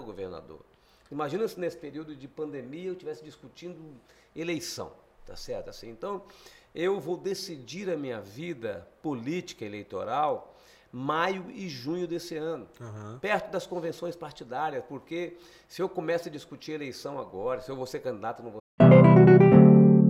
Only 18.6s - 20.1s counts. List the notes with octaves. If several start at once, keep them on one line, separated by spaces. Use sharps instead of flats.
C3 E3 G3 B3 E5
C5
E4
F#4
F#4
G4
D3 F#3 A3 C4